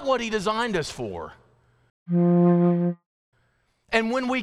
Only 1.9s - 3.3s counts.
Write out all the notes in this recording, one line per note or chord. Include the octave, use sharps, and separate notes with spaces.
F3